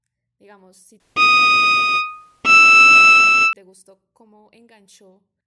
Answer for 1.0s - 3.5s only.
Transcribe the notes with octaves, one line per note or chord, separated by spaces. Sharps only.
D#6
E6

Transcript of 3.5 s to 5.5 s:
te gustó, ¿cómo enganchó